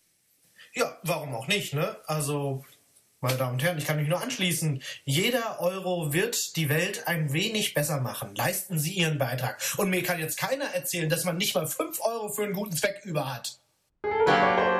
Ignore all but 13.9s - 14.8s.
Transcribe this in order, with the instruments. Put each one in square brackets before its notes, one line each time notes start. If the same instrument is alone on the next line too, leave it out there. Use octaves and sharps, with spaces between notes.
[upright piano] G#4
A4
A#4
[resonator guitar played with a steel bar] F#3 A#3 D4 G4 [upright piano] B4
[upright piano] C#5
C5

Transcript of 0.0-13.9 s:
Ja, warum auch nicht, ne? Also, meine Damen und Herren, ich kann mich nur anschließen. Jeder Euro wird die Welt ein wenig besser machen. Leisten Sie Ihren Beitrag. Und mir kann jetzt keiner erzählen, dass man nicht mal 5 Euro für einen guten Zweck über hat.